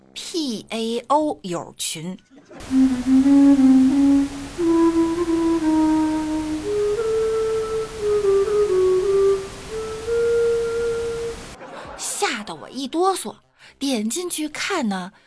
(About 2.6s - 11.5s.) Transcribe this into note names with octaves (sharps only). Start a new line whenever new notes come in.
C4
B3
C4
C#4
C4
D#4
C#4
F4
E4
E4
F4
E4
D#4
G#4
A#4
A4
G#4
G4
A4
G#4
F#4
G#4
G4
A4
A#4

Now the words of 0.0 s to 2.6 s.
P A O 友群，